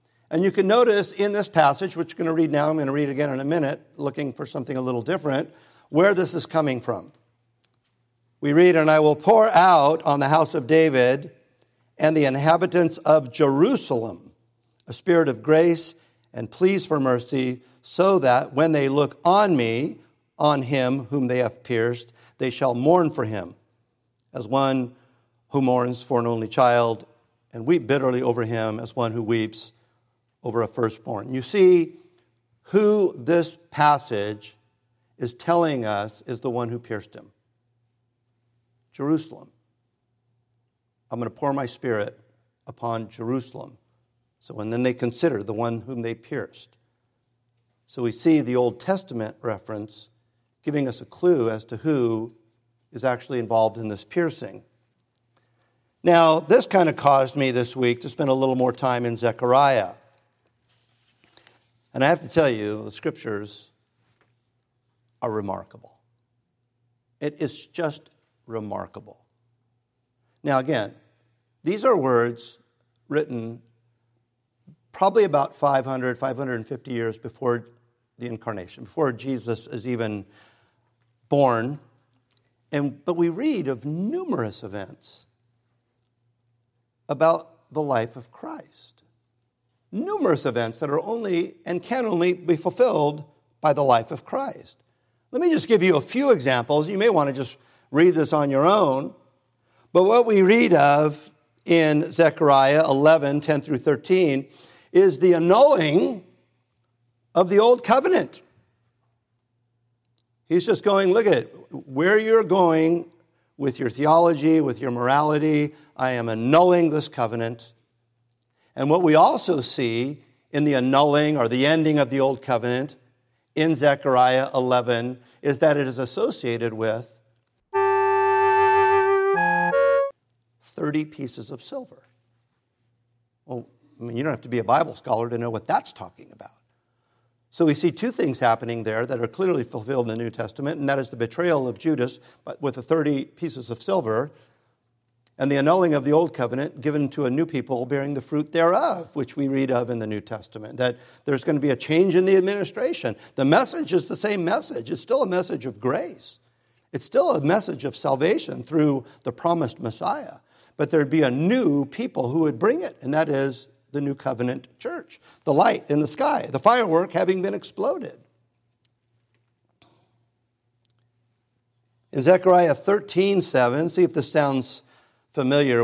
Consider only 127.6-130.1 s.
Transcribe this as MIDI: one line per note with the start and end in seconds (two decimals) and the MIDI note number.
127.75 129.35 67
127.75 129.20 81
129.36 129.68 53
129.36 129.72 80
129.72 129.98 70
129.72 130.03 73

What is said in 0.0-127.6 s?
And you can notice in this passage, which you're going to read now, I'm going to read again in a minute, looking for something a little different, where this is coming from. We read, And I will pour out on the house of David and the inhabitants of Jerusalem a spirit of grace and pleas for mercy, so that when they look on me, on him whom they have pierced, they shall mourn for him, as one who mourns for an only child and weep bitterly over him as one who weeps over a firstborn. You see, who this passage is telling us is the one who pierced him Jerusalem. I'm going to pour my spirit upon Jerusalem. So, and then they consider the one whom they pierced. So we see the Old Testament reference giving us a clue as to who is actually involved in this piercing. Now, this kind of caused me this week to spend a little more time in Zechariah. And I have to tell you, the scriptures are remarkable. It is just remarkable. Now, again, these are words written probably about 500, 550 years before the incarnation, before Jesus is even born. And, but we read of numerous events about the life of Christ. numerous events that are only and can only be fulfilled by the life of Christ. Let me just give you a few examples. You may want to just read this on your own. But what we read of in Zechariah 11 10 through 13 is the annulling of the old covenant. He's just going, look at it, where you're going with your theology, with your morality. I am annulling this covenant. And what we also see in the annulling or the ending of the old covenant in Zechariah 11 is that it is associated with